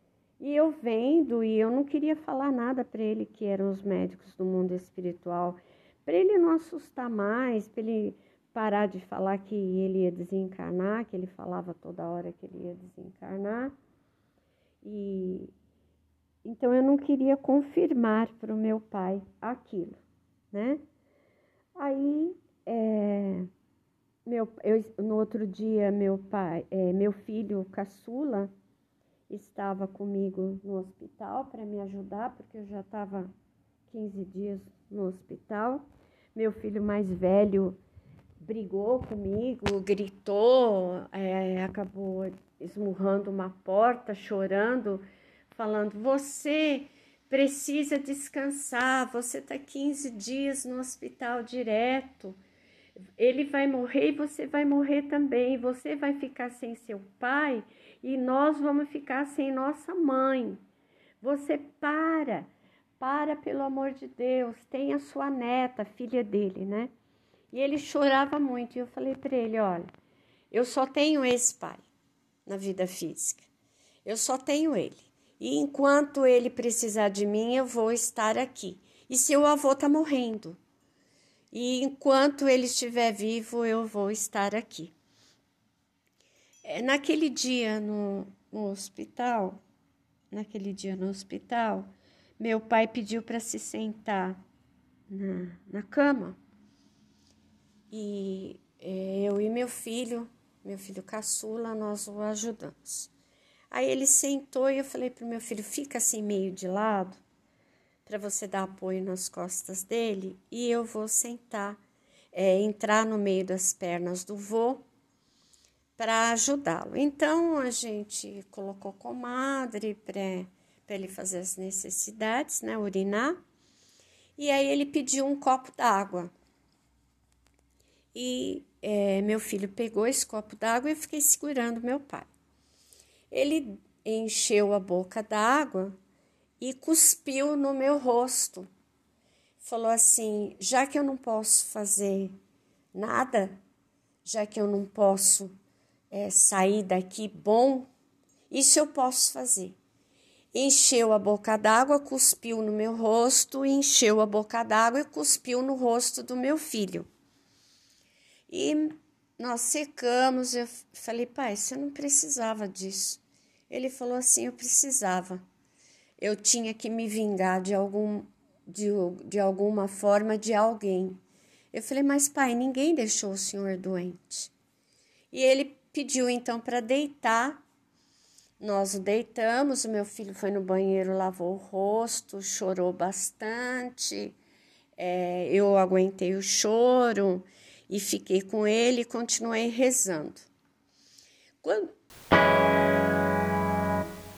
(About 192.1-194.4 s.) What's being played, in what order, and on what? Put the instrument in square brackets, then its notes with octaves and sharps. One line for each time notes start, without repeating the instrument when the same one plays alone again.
[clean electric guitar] F#2 E3 G#3 C#4 E4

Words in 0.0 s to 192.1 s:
E eu vendo, e eu não queria falar nada para ele que eram os médicos do mundo espiritual, para ele não assustar mais, para ele parar de falar que ele ia desencarnar, que ele falava toda hora que ele ia desencarnar. E então eu não queria confirmar para o meu pai aquilo, né? Aí, é, meu, eu, no outro dia, meu pai, é, meu filho caçula estava comigo no hospital para me ajudar, porque eu já estava 15 dias no hospital. Meu filho mais velho brigou comigo, gritou, é, acabou esmurrando uma porta, chorando falando: você precisa descansar, você está 15 dias no hospital direto. Ele vai morrer e você vai morrer também. Você vai ficar sem seu pai e nós vamos ficar sem nossa mãe. Você para, para pelo amor de Deus. Tem a sua neta, filha dele, né? E ele chorava muito. E eu falei para ele: olha, eu só tenho esse pai na vida física. Eu só tenho ele. E enquanto ele precisar de mim, eu vou estar aqui. E seu avô está morrendo. E enquanto ele estiver vivo, eu vou estar aqui. É, naquele dia no, no hospital, naquele dia no hospital, meu pai pediu para se sentar na, na cama. E é, eu e meu filho, meu filho caçula, nós o ajudamos. Aí ele sentou e eu falei pro meu filho: fica assim meio de lado, para você dar apoio nas costas dele e eu vou sentar, é, entrar no meio das pernas do vô para ajudá-lo. Então a gente colocou comadre para ele fazer as necessidades, né, urinar. E aí ele pediu um copo d'água. E é, meu filho pegou esse copo d'água e eu fiquei segurando meu pai. Ele encheu a boca d'água e cuspiu no meu rosto. Falou assim: já que eu não posso fazer nada, já que eu não posso é, sair daqui bom, isso eu posso fazer. Encheu a boca d'água, cuspiu no meu rosto, encheu a boca d'água e cuspiu no rosto do meu filho. E nós secamos. Eu falei, pai, você não precisava disso. Ele falou assim: eu precisava. Eu tinha que me vingar de, algum, de, de alguma forma de alguém. Eu falei, mas pai, ninguém deixou o senhor doente. E ele pediu então para deitar. Nós o deitamos, o meu filho foi no banheiro, lavou o rosto, chorou bastante. É, eu aguentei o choro e fiquei com ele e continuei rezando. Quando,